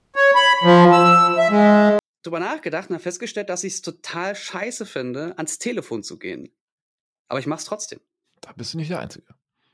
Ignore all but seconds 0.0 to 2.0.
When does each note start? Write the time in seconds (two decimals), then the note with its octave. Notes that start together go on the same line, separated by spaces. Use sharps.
0.16 C#5
0.35 B5
0.64 F3
0.92 E6
1.38 E5
1.50 G#3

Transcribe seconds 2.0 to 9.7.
drüber nachgedacht und habe festgestellt, dass ich es total scheiße finde, ans Telefon zu gehen. Aber ich mach's trotzdem. Da bist du nicht der Einzige.